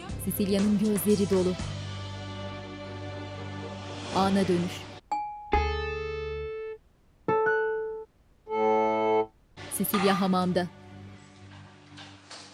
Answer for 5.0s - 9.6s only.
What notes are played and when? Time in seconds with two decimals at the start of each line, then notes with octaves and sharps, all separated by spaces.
5.12 G#5
5.53 D2 G#4 A4
7.28 A4
7.46 F#6
8.48 A2 A4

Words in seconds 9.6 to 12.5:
Cecilia hamamda.